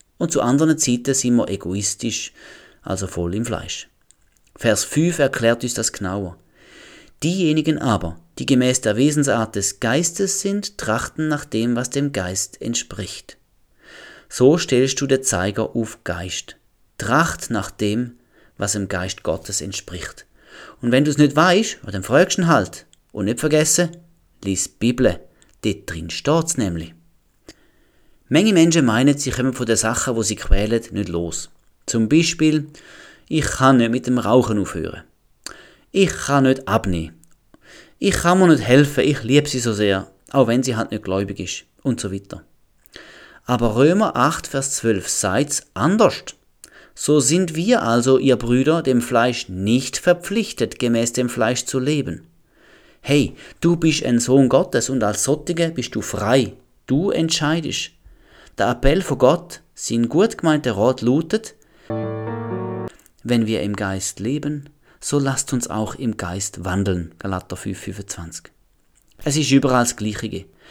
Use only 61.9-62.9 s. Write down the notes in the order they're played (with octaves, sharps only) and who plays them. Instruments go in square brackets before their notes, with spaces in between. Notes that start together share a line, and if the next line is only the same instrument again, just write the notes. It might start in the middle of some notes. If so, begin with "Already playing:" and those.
Already playing: [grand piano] A2 D5
A2
A#3
F#3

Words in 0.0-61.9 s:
und zu anderen Zeiten sind wir egoistisch, also voll im Fleisch. Vers 5 erklärt uns das genauer. Diejenigen aber, die gemäß der Wesensart des Geistes sind, trachten nach dem, was dem Geist entspricht. So stellst du den Zeiger auf Geist. Tracht nach dem, was dem Geist Gottes entspricht. Und wenn du es nicht weißt, dann fragst du ihn halt. Und nicht vergessen, lies Bibel. Dort drin steht's nämlich. Menge Menschen meinen, sie kommen von den Sachen, wo sie quälen, nicht los. Zum Beispiel, ich kann nicht mit dem Rauchen aufhören. Ich kann nicht abnehmen. Ich kann mir nicht helfen, ich liebe sie so sehr, auch wenn sie halt nicht gläubig ist und so weiter. Aber Römer 8, Vers 12 sagt anders. So sind wir also, ihr Brüder, dem Fleisch nicht verpflichtet, gemäß dem Fleisch zu leben. Hey, du bist ein Sohn Gottes und als Sottige bist du frei. Du entscheidest. Der Appell von Gott, sein gut gemeinter Rat lautet,